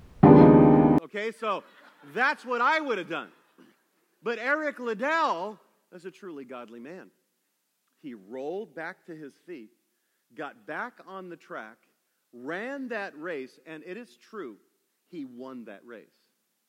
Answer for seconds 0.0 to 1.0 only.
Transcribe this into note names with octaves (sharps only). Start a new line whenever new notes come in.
D#2 C#3 F3 G#3 B3 D4
D#4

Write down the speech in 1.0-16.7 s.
Okay, so that's what I would have done. But Eric Liddell is a truly godly man. He rolled back to his feet got back on the track, ran that race, and it is true, he won that race.